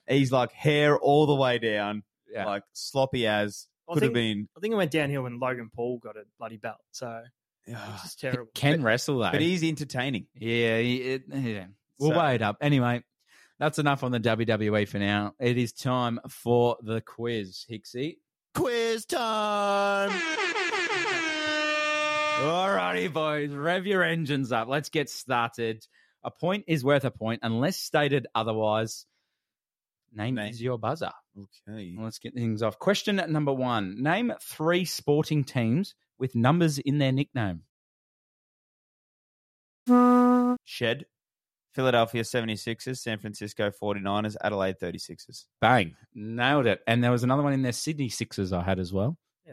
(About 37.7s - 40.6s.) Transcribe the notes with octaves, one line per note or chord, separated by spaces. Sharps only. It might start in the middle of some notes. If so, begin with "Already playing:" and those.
B3